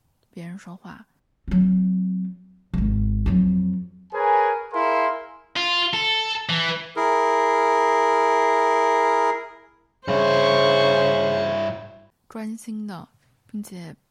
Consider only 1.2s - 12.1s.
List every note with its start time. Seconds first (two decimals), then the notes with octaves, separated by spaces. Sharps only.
1.48 F#3 C4
2.74 D1 G#1
3.26 F2 F#3
4.13 G#4 A#4 B4 C#5 G#5
4.73 E4 G#4 A#4 F5 C6
5.56 F4
5.93 A4
6.49 E3
6.96 E4 G#4 A#4
10.08 G2 C#3 E4 C5 C#6